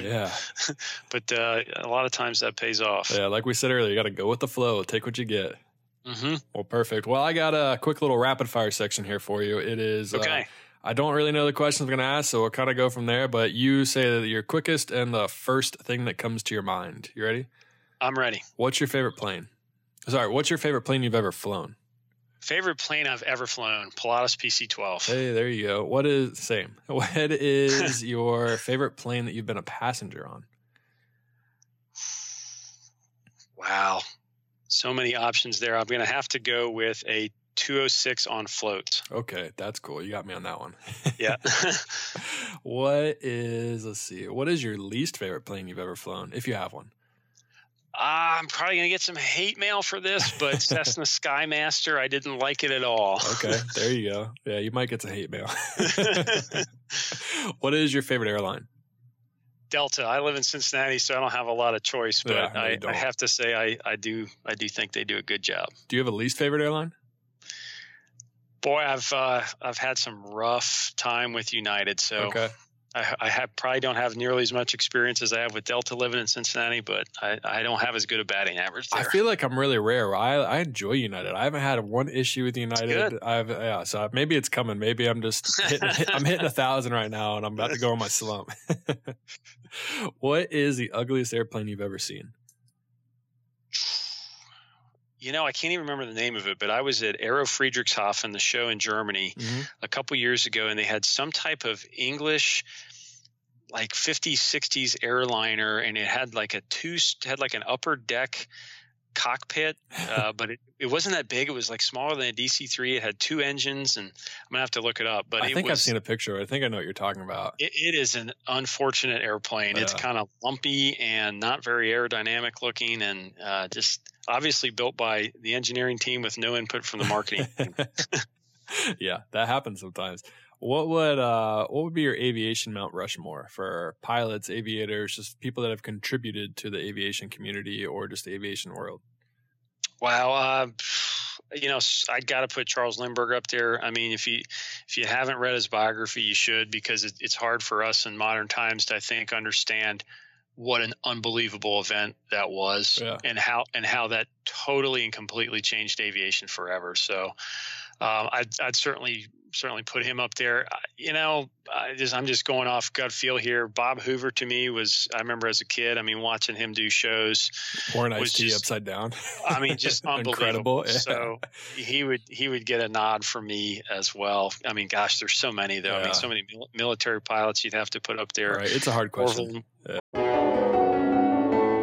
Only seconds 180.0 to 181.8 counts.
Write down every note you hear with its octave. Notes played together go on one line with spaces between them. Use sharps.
B2 G#4
D4
G#2
B3
F#2 F#4
C#4
G#2
F#4
A2 D4
A3